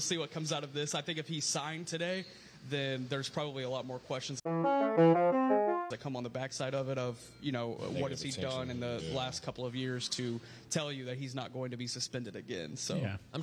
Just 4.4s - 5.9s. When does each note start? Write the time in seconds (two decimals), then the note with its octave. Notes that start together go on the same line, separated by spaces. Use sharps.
4.46 E3
4.63 C#4
4.80 A3
4.98 E3
5.15 F3
5.32 C4
5.50 G#3
5.66 F4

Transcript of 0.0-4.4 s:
see what comes out of this. I think if he signed today then there's probably a lot more questions